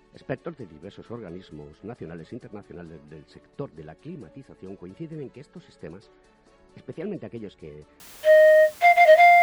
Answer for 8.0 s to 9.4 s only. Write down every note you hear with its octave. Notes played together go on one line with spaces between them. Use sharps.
D#5
F5
F5
D#5
F5